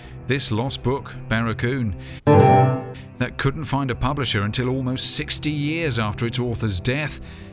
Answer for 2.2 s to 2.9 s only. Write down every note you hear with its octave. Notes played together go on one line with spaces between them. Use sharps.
D3
G2
C3